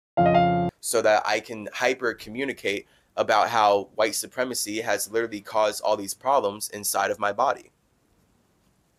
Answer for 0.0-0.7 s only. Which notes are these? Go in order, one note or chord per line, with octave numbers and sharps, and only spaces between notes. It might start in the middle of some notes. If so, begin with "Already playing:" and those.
F2 C#3 F3 F5
D#5
F5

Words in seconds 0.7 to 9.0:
so that I can hyper communicate about how white supremacy has literally caused all these problems inside of my body.